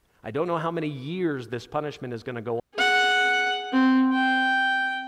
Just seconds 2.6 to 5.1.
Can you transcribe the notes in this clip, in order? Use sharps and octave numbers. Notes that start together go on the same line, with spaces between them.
G#4 F#5
C4
G5